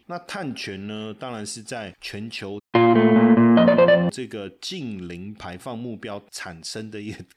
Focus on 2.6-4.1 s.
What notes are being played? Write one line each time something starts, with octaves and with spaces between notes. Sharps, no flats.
A#2 F4
A3
A#2
A#2
F2 D#5
D5
F2 C5
D5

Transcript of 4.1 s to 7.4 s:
这个近零排放目标产生的一